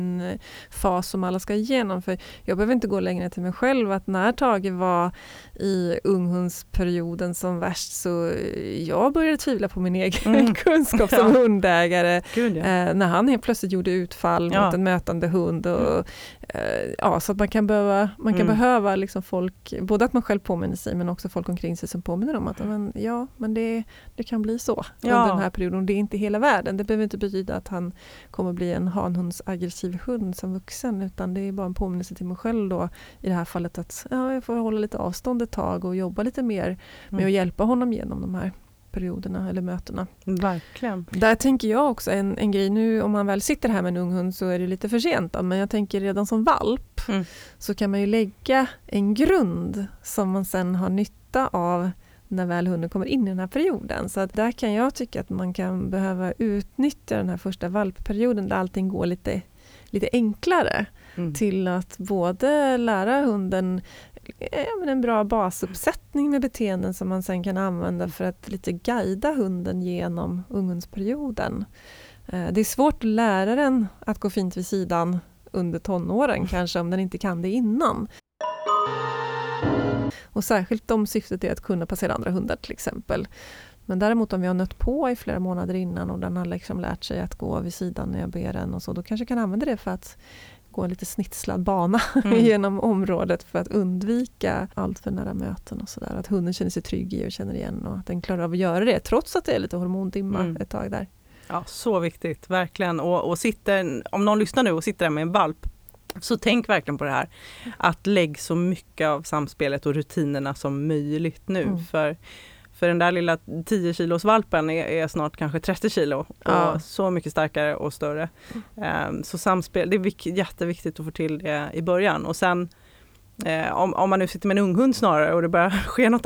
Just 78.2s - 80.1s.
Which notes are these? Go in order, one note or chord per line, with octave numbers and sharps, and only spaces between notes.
D#5 B5
G#4 C6 D#6
C3 A4 A#4
A#1 G#2 C#3 F4 B4